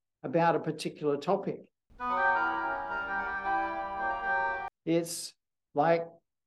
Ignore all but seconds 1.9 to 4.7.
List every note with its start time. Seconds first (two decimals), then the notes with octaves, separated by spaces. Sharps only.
1.99 B3 B4
2.09 F#3 F#5
2.17 G4 G5
2.35 E4 A#4 A#5
2.63 C#4
2.89 G3 A#4 A#5
3.07 G4 G5
3.17 G3 F#5
3.26 G4 G5
3.43 E4 G4 G5
3.71 A#3
3.98 F#3 G5
4.09 A#5
4.22 F#3 G4 G5
4.53 F#4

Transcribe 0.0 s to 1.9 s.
about a particular topic.